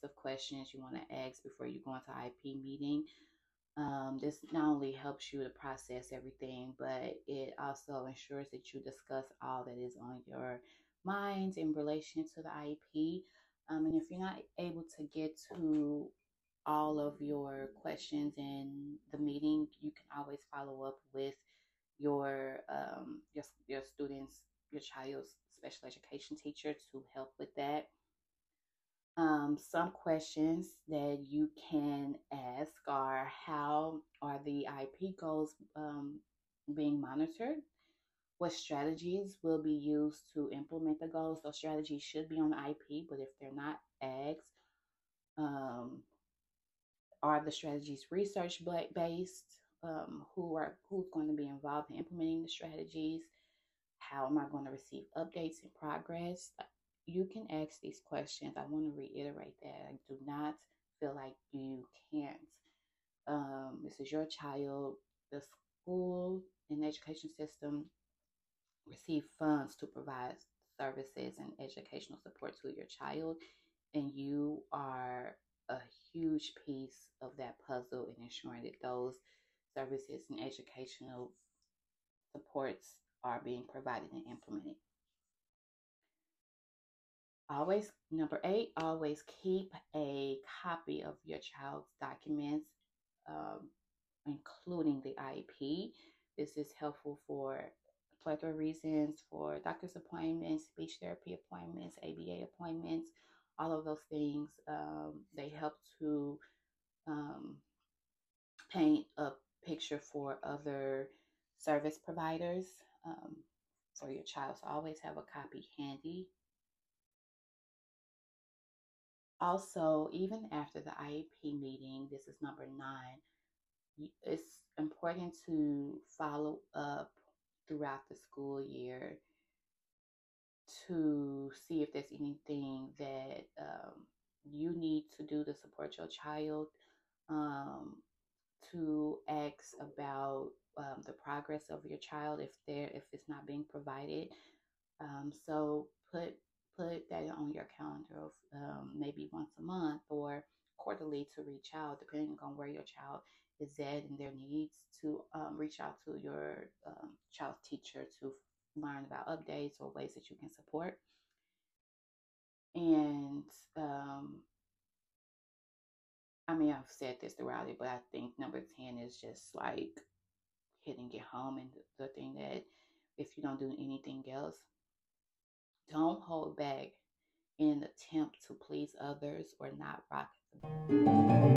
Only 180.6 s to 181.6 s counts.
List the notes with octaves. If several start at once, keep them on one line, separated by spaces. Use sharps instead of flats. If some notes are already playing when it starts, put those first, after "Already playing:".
D#3
D4 G#4
G#2 D3 A3 E4 G5
F2 A#2 F3 D4 D5 G#5
C3 C4 D4 A4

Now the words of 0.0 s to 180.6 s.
of questions you want to ask before you go into IEP meeting. Um, this not only helps you to process everything, but it also ensures that you discuss all that is on your mind in relation to the IEP. Um, and if you're not able to get to all of your questions in the meeting, you can always follow up with your um, your your students, your child's special education teacher to help with that um, some questions that you can ask are how are the IEP goals um, being monitored? What strategies will be used to implement the goals? Those strategies should be on the IEP, but if they're not asked, um, are the strategies research based? Um, who are who's going to be involved in implementing the strategies? How am I going to receive updates and progress? You can ask these questions. I want to reiterate that. I do not feel like you can't. Um, this is your child. The school and education system receive funds to provide services and educational support to your child, and you are a huge piece of that puzzle in ensuring that those services and educational supports are being provided and implemented. Always, number eight, always keep a copy of your child's documents, um, including the IEP. This is helpful for plethora of reasons for doctor's appointments, speech therapy appointments, ABA appointments, all of those things. Um, they help to um, paint a picture for other service providers um, for your child. So always have a copy handy. Also, even after the IEP meeting, this is number nine, it's important to follow up throughout the school year to see if there's anything that um, you need to do to support your child, um, to ask about um, the progress of your child if there if it's not being provided. Um, so put put that on your calendar of um, maybe once a month or quarterly to reach out, depending on where your child is at and their needs. To um, reach out to your child's teacher to learn about updates or ways that you can support. And um, I mean, I've said this throughout it, but I think number 10 is just like hitting it home. And the thing that if you don't do anything else, don't hold back in an attempt to please others or not rock the